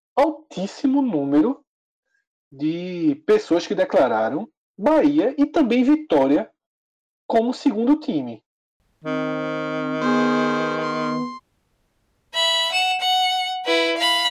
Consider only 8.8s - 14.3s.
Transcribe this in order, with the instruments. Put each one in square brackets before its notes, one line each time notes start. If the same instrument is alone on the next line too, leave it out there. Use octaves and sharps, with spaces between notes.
[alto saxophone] D#3 [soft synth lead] C4
[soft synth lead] B3 [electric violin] G#4 C5
[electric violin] C6
[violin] E5 B5
F#5 E7
F#5
E4 B4
F5 B5